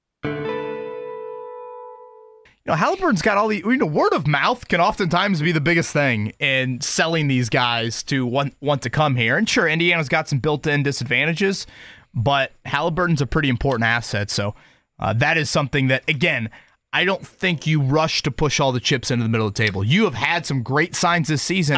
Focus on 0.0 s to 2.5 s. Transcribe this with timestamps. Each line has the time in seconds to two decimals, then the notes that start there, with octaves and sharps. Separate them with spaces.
0.25 D3 A3
0.45 A4 B4